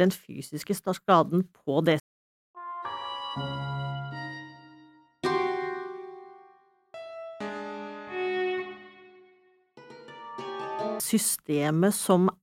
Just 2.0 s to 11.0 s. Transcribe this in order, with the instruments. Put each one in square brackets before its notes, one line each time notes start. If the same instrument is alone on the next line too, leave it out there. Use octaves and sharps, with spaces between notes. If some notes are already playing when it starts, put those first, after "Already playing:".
[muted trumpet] F4
[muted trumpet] C#4 [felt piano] A#5 D6 G#6 [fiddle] B5
[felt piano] C#2 C#3 C#5 [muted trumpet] F5
[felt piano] D#4 [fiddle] A#5
[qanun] F#4 G4 C6
[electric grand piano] E5
G#3 D4
[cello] F#4
[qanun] B4
A#4
D5
G4 C#5 D5 G#5
C#5 D#5 A5
G#3 A3 F4 G4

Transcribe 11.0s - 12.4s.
systemet som